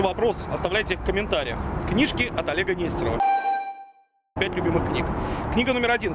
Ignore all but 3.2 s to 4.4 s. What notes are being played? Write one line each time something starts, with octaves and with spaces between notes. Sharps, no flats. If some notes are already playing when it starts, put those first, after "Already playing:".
Already playing: G5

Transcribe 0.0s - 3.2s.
вопрос оставляйте в комментариях. Книжки от Олега Нестерова.